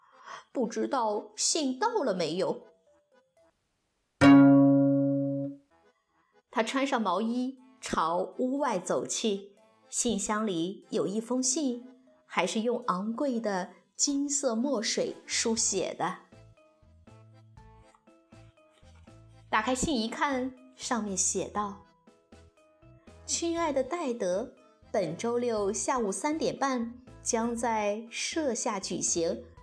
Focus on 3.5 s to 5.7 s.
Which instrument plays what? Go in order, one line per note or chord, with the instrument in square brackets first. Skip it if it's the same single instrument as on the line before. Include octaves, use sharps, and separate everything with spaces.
[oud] C#3 C#5